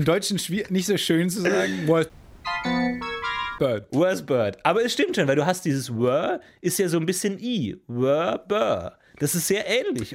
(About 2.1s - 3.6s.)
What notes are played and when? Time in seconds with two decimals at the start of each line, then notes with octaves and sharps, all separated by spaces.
2.45 F5 A5 B5 C6 D#6 B6
2.63 F3 B3 A6 B6 C#7
3.01 A#4 C#6 E6 G#6
3.22 B5 C6 D6 F6 G#6 A#6